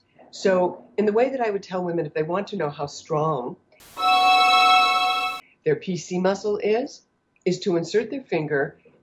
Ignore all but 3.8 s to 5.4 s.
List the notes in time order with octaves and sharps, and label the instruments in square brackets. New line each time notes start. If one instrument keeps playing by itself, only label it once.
[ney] F#5 [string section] C#6 E6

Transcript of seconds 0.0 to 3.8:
So, in the way that I would tell women, if they want to know how strong